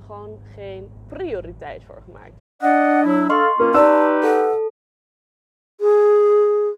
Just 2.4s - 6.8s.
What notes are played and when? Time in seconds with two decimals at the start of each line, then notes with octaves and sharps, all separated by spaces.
2.62 D4 D5 D#5 F#5
3.04 F#3 E4
3.30 A4 D#5 F5 C6 C#6
3.60 A#3 C#4 F4 A#4
3.74 D#4 G4 B4 D5 A5 E6
4.24 A4 F#5
5.80 G#4